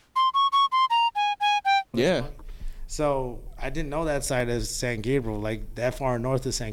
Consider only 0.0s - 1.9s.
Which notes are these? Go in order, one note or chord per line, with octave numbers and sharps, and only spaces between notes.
C6
C#6
C#6
C6
A#5
G#5
G#5
G5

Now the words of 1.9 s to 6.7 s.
Yeah. Why- So I didn't know that side of San Gabriel, like that far north of San